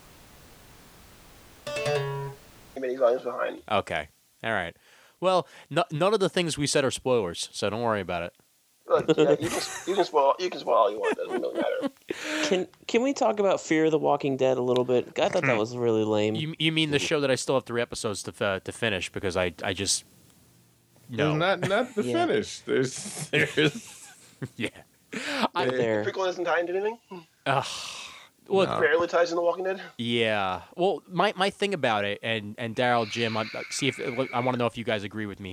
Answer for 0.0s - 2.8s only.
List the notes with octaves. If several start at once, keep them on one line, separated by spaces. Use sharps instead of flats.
D4
A3
D3
C#3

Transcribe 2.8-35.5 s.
many volumes behind. Okay. All right. Well, no, none of the things we said are spoilers, so don't worry about it. Look, yeah, you, can, you can spoil you can spoil all you want. It doesn't really matter. Can can we talk about Fear of the Walking Dead a little bit? I thought that was really lame. You you mean the show that I still have three episodes to uh, to finish because I I just no There's not not the Yeah. finish. There's there's yeah I- there. Prequel isn't tied into anything. well No. Barely ties into Walking Dead. yeah well my my thing about it and and Daryl Jim I, see if I want to know if you guys agree with me